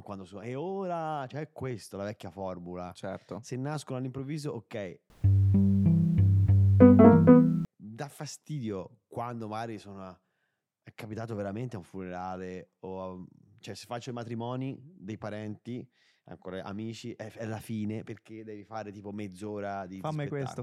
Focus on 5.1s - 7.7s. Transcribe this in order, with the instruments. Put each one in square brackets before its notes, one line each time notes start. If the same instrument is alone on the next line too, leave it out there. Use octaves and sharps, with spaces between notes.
[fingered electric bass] G2
G3
E3
G2
G2
[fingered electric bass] G3 [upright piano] B3
[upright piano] A3
A#3
[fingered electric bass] E3
[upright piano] B3